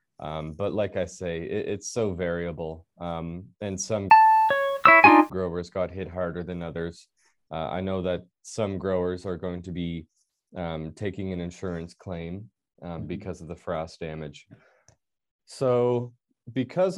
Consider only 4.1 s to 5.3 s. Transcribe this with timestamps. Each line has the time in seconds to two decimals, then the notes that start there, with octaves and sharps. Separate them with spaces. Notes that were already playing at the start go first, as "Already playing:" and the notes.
4.11 A5
4.50 C#5
4.85 E4 C#5 E6
5.04 D4 D#4 F4 F#4 G#5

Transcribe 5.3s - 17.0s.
growers got hit harder than others. Uh, I know that some growers are going to be um, taking an insurance claim um, mm-hmm. because of the frost damage. So, because